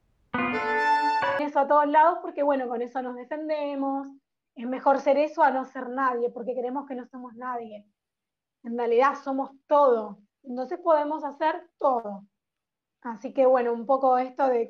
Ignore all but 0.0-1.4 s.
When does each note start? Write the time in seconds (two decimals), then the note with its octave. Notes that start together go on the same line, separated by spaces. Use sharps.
0.34 B3 F4
0.52 D4 A4
0.76 A5
1.22 F#4 C#5 B5